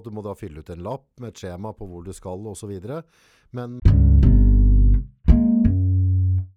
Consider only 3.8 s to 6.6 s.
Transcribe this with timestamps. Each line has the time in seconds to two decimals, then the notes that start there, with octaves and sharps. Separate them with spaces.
3.85 C#2 G2
4.23 G1 C3
5.28 G#3 A#3
5.65 F#2